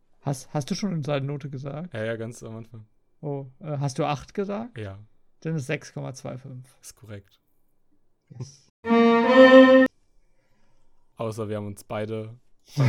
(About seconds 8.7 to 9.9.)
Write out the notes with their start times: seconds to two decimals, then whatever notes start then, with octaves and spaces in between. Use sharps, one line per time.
8.87 A#3
9.26 C4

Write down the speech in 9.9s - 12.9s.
Außer wir haben uns beide